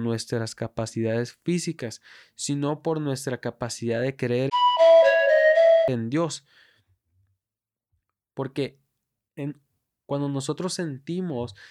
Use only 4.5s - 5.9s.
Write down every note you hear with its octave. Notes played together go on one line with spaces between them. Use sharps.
B5
E5
C#5
D#5
E5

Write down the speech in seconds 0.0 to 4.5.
nuestras capacidades físicas, sino por nuestra capacidad de creer